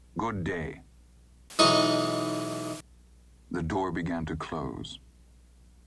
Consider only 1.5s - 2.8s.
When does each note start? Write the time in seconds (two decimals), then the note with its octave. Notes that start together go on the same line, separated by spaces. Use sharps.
1.59 B1 E3 G#3 D#4 D#5 C#6